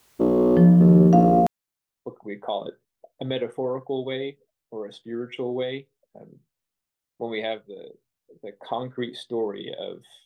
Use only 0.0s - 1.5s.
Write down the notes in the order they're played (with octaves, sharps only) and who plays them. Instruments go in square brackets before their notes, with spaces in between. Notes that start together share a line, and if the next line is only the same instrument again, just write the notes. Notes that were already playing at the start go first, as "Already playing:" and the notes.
[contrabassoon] B1
[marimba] F3
[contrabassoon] D#2
[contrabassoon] A#1 [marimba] F5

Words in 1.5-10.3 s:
what could we call it a metaphorical way or a spiritual way. Um, when we have the the concrete story of